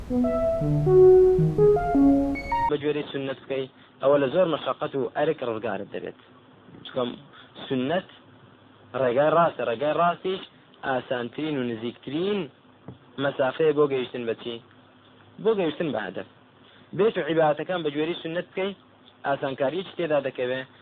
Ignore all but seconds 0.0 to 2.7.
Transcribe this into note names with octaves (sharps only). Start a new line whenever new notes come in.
B3
E5
D3
F#4
D#3
G#4
F5
C#4
C#7
A#5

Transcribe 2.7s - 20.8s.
بەگوێری سنت بکەی ئەوە لە زۆر مەشقەت و ئەرێک ڕزگارت دەبێت. چکەم سنت ڕێگای ڕاستە ڕێگای ڕاستیش ئاسانترین و نزیکترین مەسافەیە بۆ گەیشتن بەچی بۆ گەیشتن بە هەدەف بێت و عیباتەکان بە جوێری سنت بکەی ئاسانکاریش تێدا دەکەوێت